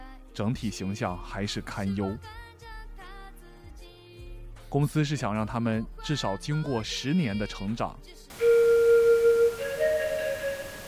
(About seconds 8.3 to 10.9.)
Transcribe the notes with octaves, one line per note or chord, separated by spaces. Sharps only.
A#4
C#5
D#5
C#5
C#5
C#5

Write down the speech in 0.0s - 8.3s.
整体形象还是堪忧。公司是想让他们至少经过十年的成长，